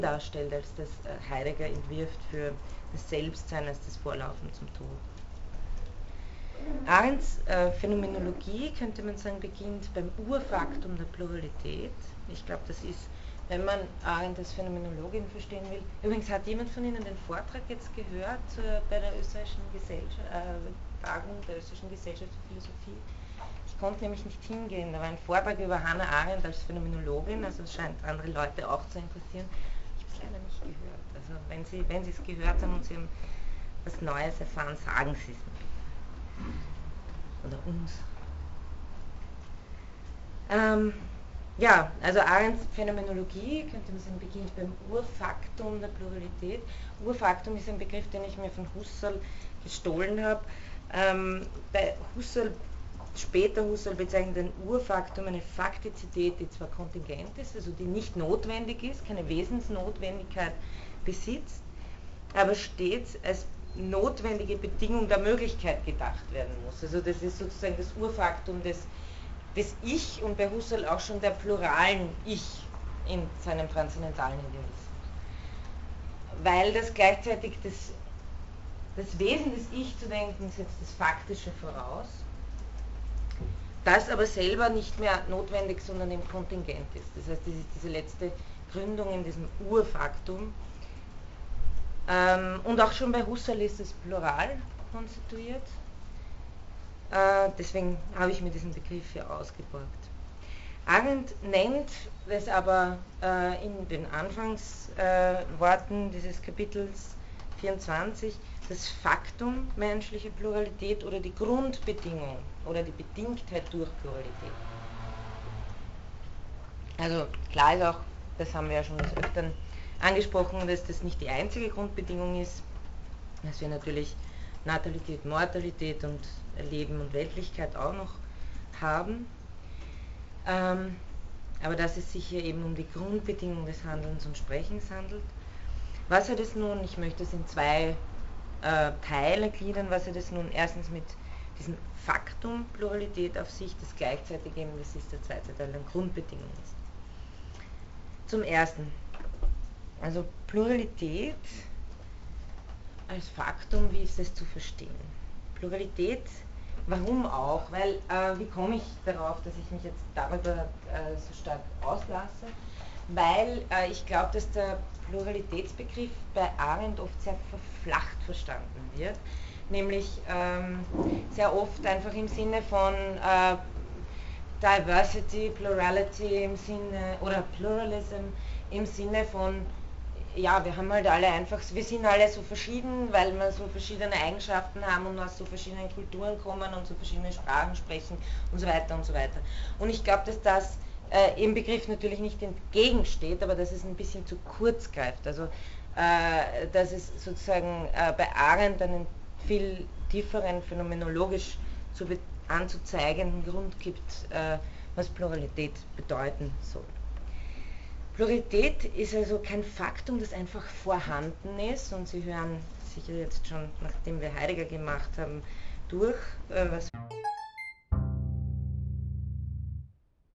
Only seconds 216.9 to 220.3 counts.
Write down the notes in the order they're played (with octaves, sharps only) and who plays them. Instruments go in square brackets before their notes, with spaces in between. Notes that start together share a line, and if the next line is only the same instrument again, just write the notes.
[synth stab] A#2
A4
G#5
A5
C7
[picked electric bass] D2 G2 C3 G3